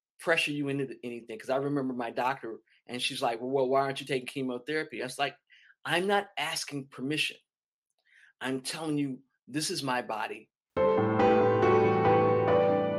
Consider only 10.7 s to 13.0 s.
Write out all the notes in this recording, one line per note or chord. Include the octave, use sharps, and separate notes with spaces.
G3 A4 C5
A2
A2 G4 B4
A2
G3 F#4 A4
E3
A2 G4 B4
E3
G3 B4 D5
D4